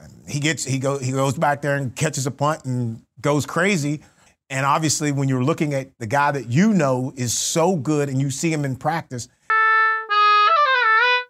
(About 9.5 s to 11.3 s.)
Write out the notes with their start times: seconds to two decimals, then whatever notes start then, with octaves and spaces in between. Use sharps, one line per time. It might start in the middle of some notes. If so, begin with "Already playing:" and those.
Already playing: A4
10.10 G#4
10.48 E5
10.57 D5
10.66 C5
10.74 B4
10.84 A4
11.02 B4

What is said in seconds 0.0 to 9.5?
he gets he go he goes back there and catches a punt and goes crazy. And obviously, when you're looking at the guy that you know is so good and you see him in practice,